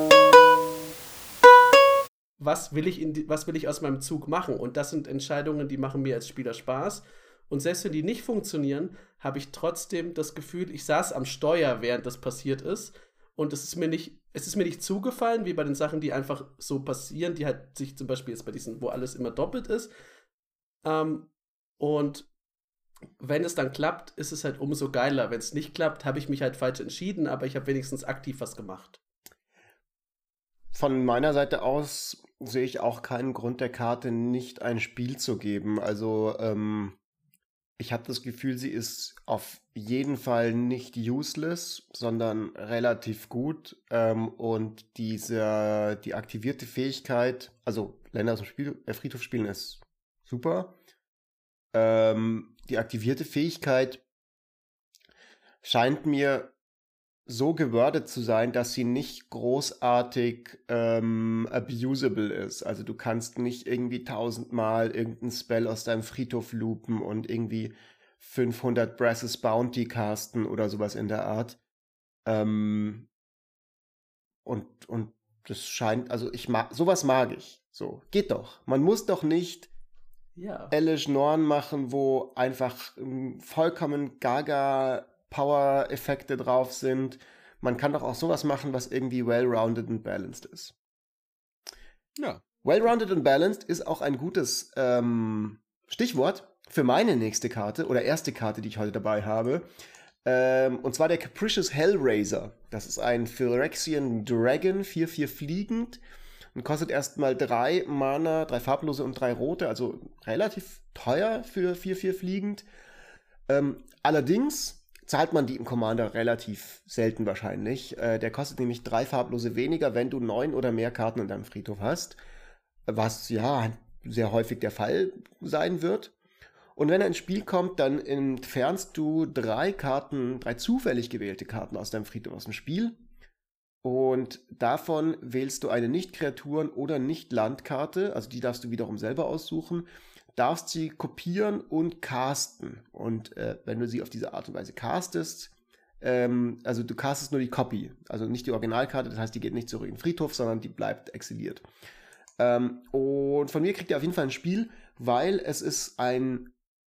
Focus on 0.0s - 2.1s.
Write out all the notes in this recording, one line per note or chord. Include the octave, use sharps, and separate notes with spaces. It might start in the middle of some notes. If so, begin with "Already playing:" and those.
Already playing: D#3
C#5
B4
B4
C#5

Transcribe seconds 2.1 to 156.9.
was will ich, in die, was will ich aus meinem Zug machen? Und das sind Entscheidungen, die machen mir als Spieler Spaß. Und selbst wenn die nicht funktionieren, habe ich trotzdem das Gefühl, ich saß am Steuer, während das passiert ist. Und es ist mir nicht, es ist mir nicht zugefallen, wie bei den Sachen, die einfach so passieren, die halt sich zum Beispiel jetzt bei diesen, wo alles immer doppelt ist. Ähm, und wenn es dann klappt, ist es halt umso geiler. Wenn es nicht klappt, habe ich mich halt falsch entschieden, aber ich habe wenigstens aktiv was gemacht. Von meiner Seite aus sehe ich auch keinen Grund der Karte nicht ein Spiel zu geben. Also ähm, ich habe das Gefühl, sie ist auf jeden Fall nicht useless, sondern relativ gut. Ähm, und diese die aktivierte Fähigkeit, also Länder aus dem Spiel, äh, Friedhof spielen ist super. Ähm, die aktivierte Fähigkeit scheint mir so gewordet zu sein, dass sie nicht großartig ähm, abusable ist. Also du kannst nicht irgendwie tausendmal irgendein Spell aus deinem Friedhof loopen und irgendwie 500 Brasses Bounty casten oder sowas in der Art. Ähm, und, und das scheint, also ich mag, sowas mag ich. So, geht doch. Man muss doch nicht ja. Elish Norn machen, wo einfach ähm, vollkommen gaga Power-Effekte drauf sind. Man kann doch auch sowas machen, was irgendwie well-rounded and balanced ist. Ja. Well-rounded and balanced ist auch ein gutes ähm, Stichwort für meine nächste Karte oder erste Karte, die ich heute dabei habe. Ähm, und zwar der Capricious Hellraiser. Das ist ein Phyrexian Dragon, 4-4 fliegend und kostet erstmal drei Mana, drei farblose und drei rote, also relativ teuer für 4-4 fliegend. Ähm, allerdings zahlt man die im Commander relativ selten wahrscheinlich. Äh, der kostet nämlich drei farblose weniger, wenn du neun oder mehr Karten in deinem Friedhof hast. Was ja sehr häufig der Fall sein wird. Und wenn er ins Spiel kommt, dann entfernst du drei Karten, drei zufällig gewählte Karten aus deinem Friedhof aus dem Spiel. Und davon wählst du eine Nicht-Kreaturen- oder Nicht-Landkarte, also die darfst du wiederum selber aussuchen darfst sie kopieren und casten. Und äh, wenn du sie auf diese Art und Weise castest, ähm, also du castest nur die Copy, also nicht die Originalkarte, das heißt, die geht nicht zurück in den Friedhof, sondern die bleibt exiliert. Ähm, und von mir kriegt ihr auf jeden Fall ein Spiel, weil es ist ein